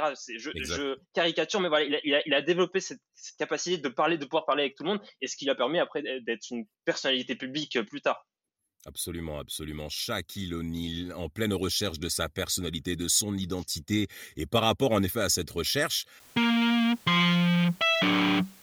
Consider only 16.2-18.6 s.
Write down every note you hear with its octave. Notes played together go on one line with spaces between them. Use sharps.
A#3
F3 C6
E5
F#3 D4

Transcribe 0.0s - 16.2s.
C'est, je, je caricature, mais voilà, il a, il a, il a développé cette, cette capacité de parler, de pouvoir parler avec tout le monde, et ce qui lui a permis après d'être une personnalité publique euh, plus tard. Absolument, absolument. Shaquille O'Neal, en pleine recherche de sa personnalité, de son identité. Et par rapport, en effet, à cette recherche,